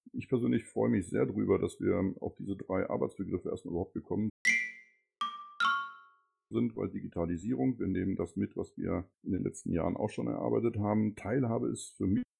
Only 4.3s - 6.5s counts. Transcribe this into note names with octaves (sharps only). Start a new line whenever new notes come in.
B6 C7 D7
D6
C#6 E6 F6